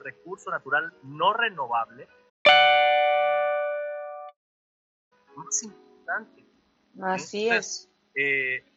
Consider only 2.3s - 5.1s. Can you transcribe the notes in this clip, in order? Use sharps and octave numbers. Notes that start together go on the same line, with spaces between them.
D5 F#5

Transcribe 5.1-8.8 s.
más importante. Así es. Eh,